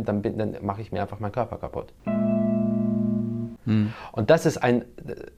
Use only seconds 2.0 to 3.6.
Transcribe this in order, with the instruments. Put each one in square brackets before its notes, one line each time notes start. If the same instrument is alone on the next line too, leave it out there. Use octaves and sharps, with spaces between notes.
[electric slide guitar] A#2 E5 [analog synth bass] G#3